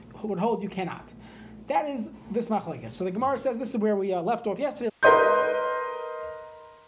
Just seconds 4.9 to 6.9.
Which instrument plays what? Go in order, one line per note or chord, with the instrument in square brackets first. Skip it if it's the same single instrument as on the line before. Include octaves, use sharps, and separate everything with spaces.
[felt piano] A#4 B4 D#5 C6 G6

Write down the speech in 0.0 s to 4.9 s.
would hold you cannot. That is this machlekes. So the Gemara says this is where we uh, left off yesterday.